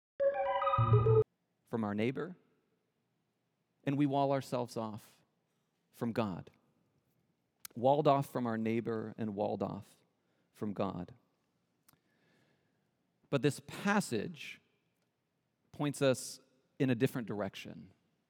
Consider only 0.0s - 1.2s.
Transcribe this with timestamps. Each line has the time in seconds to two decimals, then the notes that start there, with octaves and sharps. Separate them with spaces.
0.20 C#5
0.34 G5
0.45 B5
0.62 D#6
0.78 A#2
0.93 G#4
1.06 A4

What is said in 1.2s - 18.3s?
from our neighbor and we wall ourselves off from God. Walled off from our neighbor and walled off from God. But this passage points us in a different direction